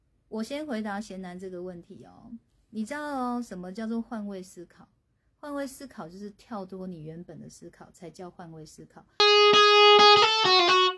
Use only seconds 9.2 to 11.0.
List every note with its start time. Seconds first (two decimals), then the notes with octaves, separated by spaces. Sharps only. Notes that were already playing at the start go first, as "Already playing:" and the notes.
Already playing: G#4
9.54 G#4
9.99 G#4
10.17 G#4
10.22 A4
10.46 F#4
10.60 F4
10.69 F#4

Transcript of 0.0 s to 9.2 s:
我先回答贤男这个问题哦。你知道哦什么叫做换位思考？换位思考就是跳脱你原本的思考，才叫换位思考，